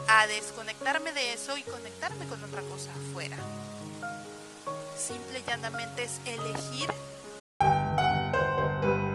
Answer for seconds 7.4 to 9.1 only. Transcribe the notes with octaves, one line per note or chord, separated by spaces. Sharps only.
G1 G5
G1
F#5
G1
G1 C5
G1 C5
G2 B4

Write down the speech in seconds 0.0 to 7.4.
a desconectarme de eso y conectarme con otra cosa afuera. Simple y llanamente es elegir